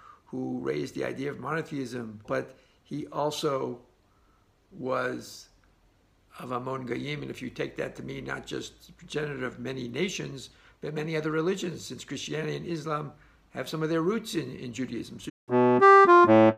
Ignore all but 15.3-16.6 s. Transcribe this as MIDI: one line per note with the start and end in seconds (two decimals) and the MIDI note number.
15.50 15.77 47
15.81 16.04 67
16.07 16.24 65
16.27 16.49 45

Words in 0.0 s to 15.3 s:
who raised the idea of monotheism, but he also was Avamon Gayim. And if you take that to mean not just progenitor of many nations, but many other religions, since Christianity and Islam have some of their roots in, in Judaism. So